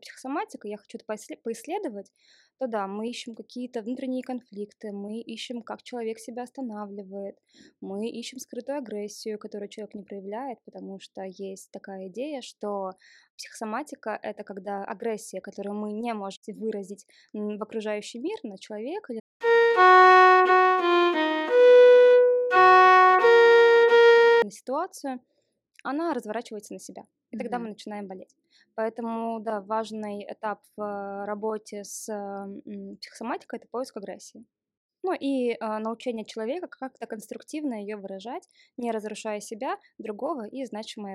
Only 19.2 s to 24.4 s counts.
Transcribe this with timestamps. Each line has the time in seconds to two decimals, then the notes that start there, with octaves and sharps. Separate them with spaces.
19.43 A#4
19.77 F#4
20.47 F#4
20.81 F4
21.15 D#4
21.50 B4
22.52 F#4
23.21 A#4
23.90 A#4